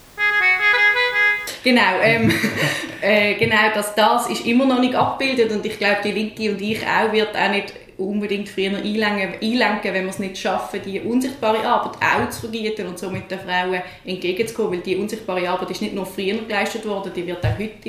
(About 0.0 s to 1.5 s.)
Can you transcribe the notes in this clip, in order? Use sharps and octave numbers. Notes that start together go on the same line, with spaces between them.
G#4
G#4
F#4
G#4
B4
G#4
B4
G#4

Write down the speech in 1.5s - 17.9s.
genau, ähm, äh, genau, dass das ist immer noch nicht abgebildet. Und ich glaube, die Linke und ich auch wird auch nicht unbedingt früher einlenken, einlenken wenn wir es nicht schaffen, die unsichtbare Arbeit auch zu verdienen und somit den Frauen entgegenzukommen, weil die unsichtbare Arbeit ist nicht nur früher geleistet worden, die wird auch heute